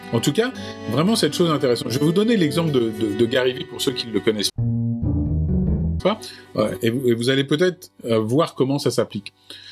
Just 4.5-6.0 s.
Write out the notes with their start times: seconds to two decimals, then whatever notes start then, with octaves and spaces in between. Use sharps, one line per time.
4.58 A#2
5.02 E2 A2 C#3 D4
5.26 D#2
5.48 C#2 F#3
5.67 D2 E3 G#3
5.81 E2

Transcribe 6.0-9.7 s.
pas euh, et, vous, allez peut-être euh, voir comment ça s'applique.